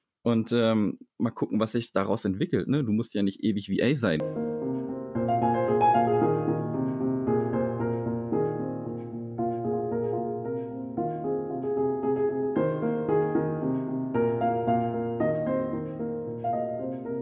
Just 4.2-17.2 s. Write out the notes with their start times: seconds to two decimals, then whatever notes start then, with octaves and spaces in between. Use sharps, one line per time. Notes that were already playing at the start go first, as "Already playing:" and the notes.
Already playing: D#3 C4 C5
4.36 A#3
4.62 C3
4.89 C4
5.15 A#2 C5
5.28 F5
5.41 A#2 G#5
5.54 C5
5.68 A#2 G#4
5.81 G#5
5.94 A#2 F5
6.07 G#4
6.21 D#3 G#4
6.48 D#3
6.74 C3
7.00 C3
7.27 A#2 G#4
7.53 A#2 C5
7.79 A#2 A#4
8.06 A#2
8.32 D#3 G#4
8.59 C4
8.85 A#2
9.12 A#2
9.38 A#2 F4
9.64 A#2 G#4
9.72 F4
9.80 G#4
9.91 A#2 A#4
10.02 G#4
10.12 A#2 F4
10.24 G#4
10.44 C3 A#4
10.71 C4
10.97 D#3 F4
11.24 C4 G#4
11.49 C3 F4
11.63 G#4
11.77 C3 G#4
12.03 C3 G#4
12.16 G#4
12.29 C3 G#4
12.43 G#4
12.56 D#3 C5
12.82 A#3
13.08 D#3 G#4
13.35 D#3
13.62 C3
13.88 C3
14.14 A#2 A#4
14.41 A#3 F5
14.67 A#2 F5
14.94 A#3
15.20 D#3 D#5
15.46 C4 C5
15.73 D#3
15.99 A#3
16.26 A#2
16.44 F5
16.52 A#2 D#5
16.79 C3 C5
17.05 C3 A#4